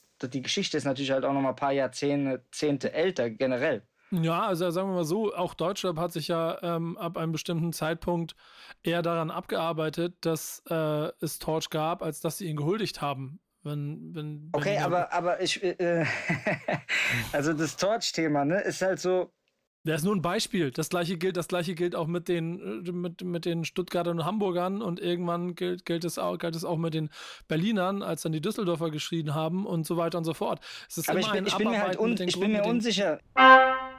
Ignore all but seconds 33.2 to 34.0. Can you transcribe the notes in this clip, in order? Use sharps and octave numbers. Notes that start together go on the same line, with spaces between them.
C4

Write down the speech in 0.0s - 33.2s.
die Geschichte ist natürlich halt auch noch mal ein paar Jahrzehnte älter generell. Ja, also sagen wir mal so, auch Deutschrap hat sich ja ähm, ab einem bestimmten Zeitpunkt eher daran abgearbeitet, dass äh, es Torch gab, als dass sie ihn gehuldigt haben. Wenn, wenn, okay, aber, aber ich, äh, also das Torch-Thema, ne, ist halt so. Das ist nur ein Beispiel. Das gleiche gilt, das gleiche gilt auch mit den, äh, mit, mit den Stuttgartern und Hamburgern und irgendwann gilt, gilt, es auch, gilt es auch mit den Berlinern, als dann die Düsseldorfer geschrien haben und so weiter und so fort. Aber ich bin, ich bin, mir halt un, ich bin mir unsicher.